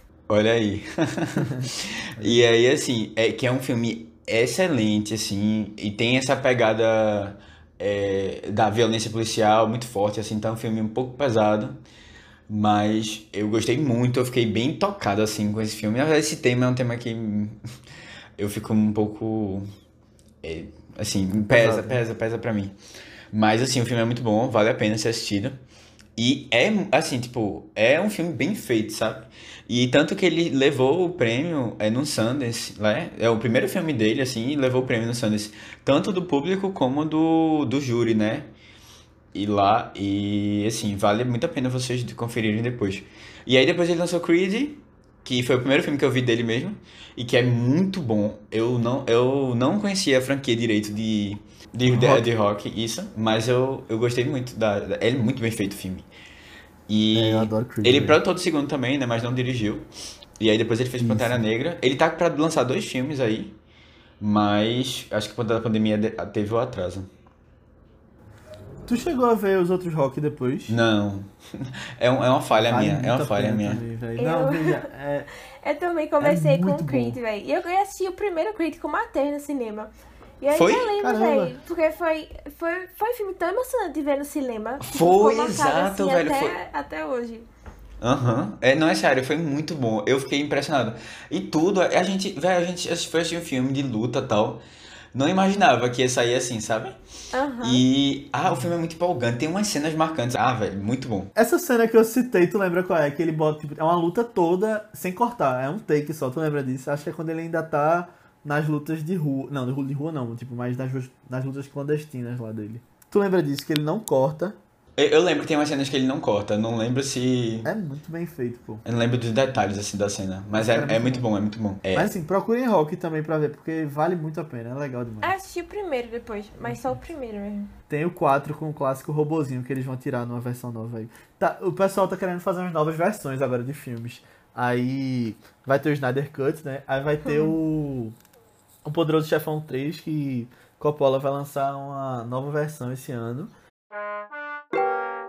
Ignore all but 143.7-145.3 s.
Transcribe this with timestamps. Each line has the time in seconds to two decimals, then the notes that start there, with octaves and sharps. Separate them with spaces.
143.92 G#3
144.32 D4
144.73 A#3 C#4 G4 A#4 B4 G5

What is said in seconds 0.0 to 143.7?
Olha aí. e aí, assim, é que é um filme excelente, assim, e tem essa pegada é, da violência policial muito forte, assim, então é um filme um pouco pesado, mas eu gostei muito, eu fiquei bem tocado, assim, com esse filme. Na verdade, esse tema é um tema que eu fico um pouco, é, assim, pesa, pesa, pesa pra mim. Mas, assim, o filme é muito bom, vale a pena ser assistido. E é, assim, tipo, é um filme bem feito, sabe? E tanto que ele levou o prêmio é, no Sundance, né? É o primeiro filme dele, assim, e levou o prêmio no Sundance. Tanto do público como do, do júri, né? E lá, e assim, vale muito a pena vocês conferirem depois. E aí depois ele lançou Creed, que foi o primeiro filme que eu vi dele mesmo, e que é muito bom. Eu não, eu não conhecia a franquia direito de, de, de, Rock. de rock, isso, mas eu, eu gostei muito da, da- É muito bem feito o filme. E É, eu adoro Creed, ele velho. produtor do segundo também, né, mas não dirigiu. E aí depois ele fez Pantera Negra. Ele tá pra lançar dois filmes aí, mas acho que por conta da pandemia de- teve o atraso. Tu chegou a ver os outros rock depois? Não. É, um- é uma falha Vale minha, é uma falha minha. também. Eu- Não, veja, é, Eu também comecei com muito o Creed, velho. E eu assisti o primeiro Creed com o Matheus no cinema. E aí Foi? eu lembro, velho, porque foi, foi, foi um filme tão emocionante de ver no cinema. Tipo, Foi, exato, assim, velho, Até, foi. até hoje. Aham. É, não, é sério, foi muito bom. Eu fiquei impressionado. E tudo, a gente, velho, a gente foi assistir um filme de luta e tal. Não imaginava que ia sair assim, sabe? Aham. E, ah, o filme é muito empolgante, tem umas cenas marcantes. Ah, velho, muito bom. Essa cena que eu citei, tu lembra qual é? Que ele bota, tipo, é uma luta toda sem cortar, é um take só, tu lembra disso? Acho que é quando ele ainda tá nas lutas de rua. Não, de rua, de rua não, tipo, mas nas, nas lutas clandestinas lá dele. Tu lembra disso? Que ele não corta. Eu, eu lembro que tem umas cenas que ele não corta, não lembro se. É muito bem feito, pô. Eu não lembro dos detalhes assim da cena. Mas é, é muito bom, é muito bom. É. Mas assim, procurem rock também pra ver, porque vale muito a pena, é legal demais. Eu assisti o primeiro depois, mas só o primeiro mesmo. Tem o 4 com o clássico robozinho que eles vão tirar numa versão nova aí. Tá, o pessoal tá querendo fazer umas novas versões agora de filmes. Aí vai ter o Snyder Cut, né? Aí vai ter o. O Poderoso Chefão 3, que Coppola vai lançar uma nova versão esse ano.